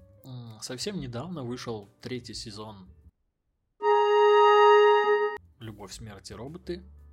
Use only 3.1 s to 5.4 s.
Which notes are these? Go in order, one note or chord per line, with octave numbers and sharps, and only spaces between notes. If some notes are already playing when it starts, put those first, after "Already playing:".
G#4 A#5